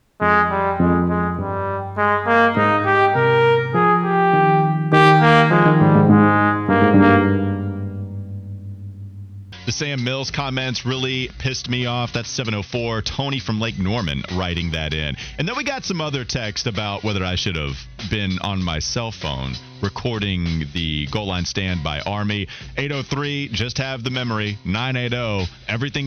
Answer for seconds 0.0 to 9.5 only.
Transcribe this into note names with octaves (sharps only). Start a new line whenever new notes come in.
F2 G#3
G3
F2 G#3
G#3
G2 G3
G#3
A#3
G#2 D#4
G4
C3 A#4
F3 G#4
G4
D#3
D#3 G4
A#3
F3 G#3
D#3
G#2 G3
G#2
G#2 G#3
G2 A#3
G#2
G2 A#3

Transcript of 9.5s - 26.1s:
The Sam Mills comments really pissed me off. That's 704. Tony from Lake Norman writing that in, and then we got some other text about whether I should have been on my cell phone recording the goal line stand by Army. 803. Just have the memory. 980. Everything